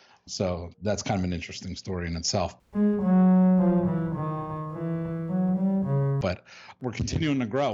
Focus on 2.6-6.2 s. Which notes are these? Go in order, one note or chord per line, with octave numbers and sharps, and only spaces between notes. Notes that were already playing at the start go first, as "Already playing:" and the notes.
G#3
F#3
F3
E3
D#3
E3
F#3
G3
C#3